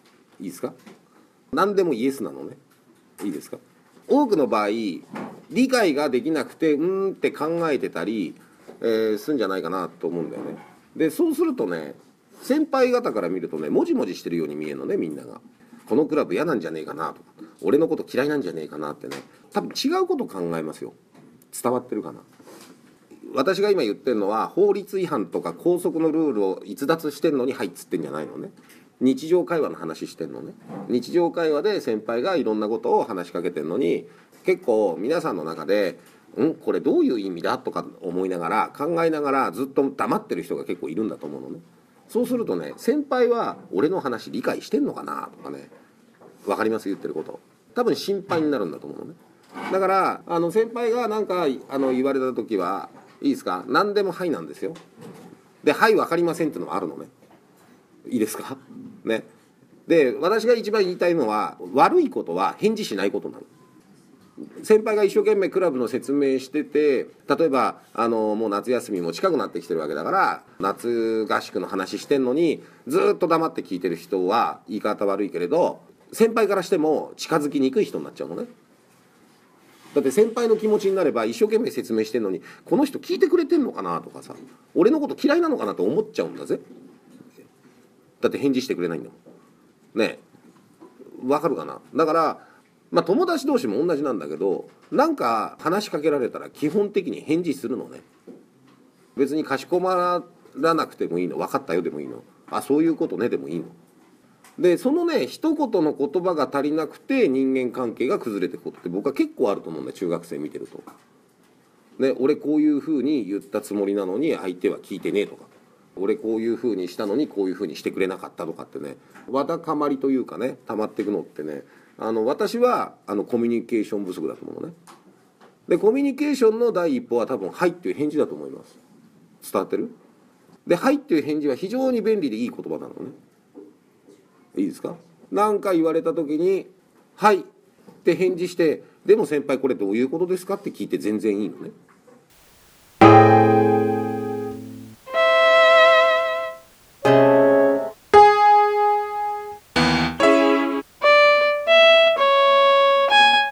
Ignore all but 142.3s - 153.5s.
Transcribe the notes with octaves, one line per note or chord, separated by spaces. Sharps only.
A2 C4 G#4 D#5 G5
C5 E5
C3 G#3 A3 C#4 G#4 C#5
G#4
D#2 E3 B3
C#4 E4 G#4 C#5 E5
D5
E5
C#5
G#5